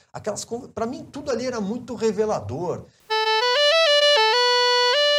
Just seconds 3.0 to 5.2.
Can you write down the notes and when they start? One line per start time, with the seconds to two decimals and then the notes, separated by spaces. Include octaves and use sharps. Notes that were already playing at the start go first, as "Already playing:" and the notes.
3.10 A4
3.25 A4
3.42 B4
3.56 D5
3.72 E5
3.87 D5
4.01 D5
4.17 A4
4.33 B4
4.94 D5